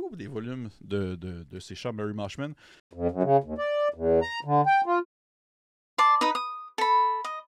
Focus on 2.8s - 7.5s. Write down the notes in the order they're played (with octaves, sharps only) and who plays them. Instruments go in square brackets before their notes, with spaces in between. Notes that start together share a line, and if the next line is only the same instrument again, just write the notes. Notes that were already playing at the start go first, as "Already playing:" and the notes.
[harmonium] F2
F#2
C#3
D#2
D5
E2
A#5
D3
G5
F4
[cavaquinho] D5 A5 C6
D#4 B4 D#6
D#6
A4 B5
D#5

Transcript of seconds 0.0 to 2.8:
des volumes de, de, ces chats Mary Marshman.